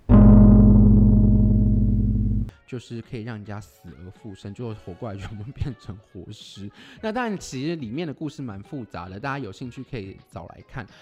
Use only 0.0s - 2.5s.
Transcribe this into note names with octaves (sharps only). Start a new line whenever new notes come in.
G1 A#2 G#3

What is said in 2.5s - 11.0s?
就是可以让人家死而复生，就活过来全部变成活尸。那但，其实里面的故事蛮复杂的，大家有兴趣可以找来看。